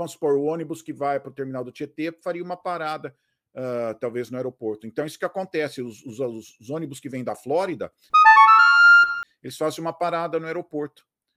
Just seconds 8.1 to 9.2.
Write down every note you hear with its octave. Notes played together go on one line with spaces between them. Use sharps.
D#6
A5
C#6
E6
F6